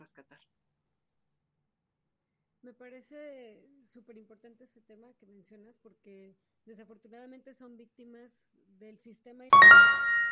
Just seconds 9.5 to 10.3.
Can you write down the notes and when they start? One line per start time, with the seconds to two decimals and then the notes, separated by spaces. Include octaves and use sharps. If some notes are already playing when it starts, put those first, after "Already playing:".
9.53 C#6
9.62 A#6
9.71 F6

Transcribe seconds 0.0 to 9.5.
rescatar. Me parece súper importante este tema que mencionas porque desafortunadamente son víctimas del sistema y